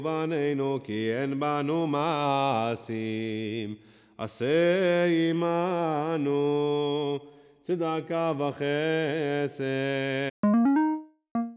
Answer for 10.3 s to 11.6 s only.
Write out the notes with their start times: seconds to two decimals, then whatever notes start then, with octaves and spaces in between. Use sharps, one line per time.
10.43 G#3
10.54 A#3
10.65 C#4
10.76 D#4
11.35 A#3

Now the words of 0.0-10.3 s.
בנינו כי אין בנו מעשים. עשה עמנו צדקה וחסד.